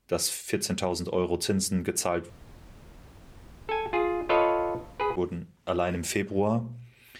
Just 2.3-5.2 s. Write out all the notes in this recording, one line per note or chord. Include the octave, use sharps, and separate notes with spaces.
A4 G#5
F4 G#4
F4 A4 B4 C#5 D#5 F5
G#4 B4